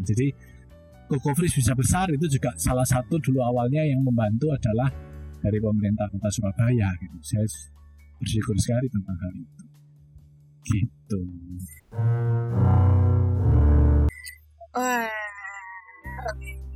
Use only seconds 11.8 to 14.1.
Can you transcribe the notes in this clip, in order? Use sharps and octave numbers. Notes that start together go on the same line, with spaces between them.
A#2
F#2 B2
D2 A#2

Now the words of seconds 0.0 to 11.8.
Jadi Koko bisa besar itu juga salah satu dulu awalnya yang membantu adalah dari pemerintah kota Surabaya gitu. Saya bersyukur sekali tentang hal itu gitu